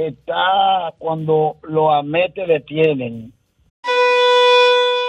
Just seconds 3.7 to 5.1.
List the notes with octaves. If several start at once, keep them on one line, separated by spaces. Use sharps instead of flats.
B4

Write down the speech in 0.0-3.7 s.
está cuando los AME te detienen.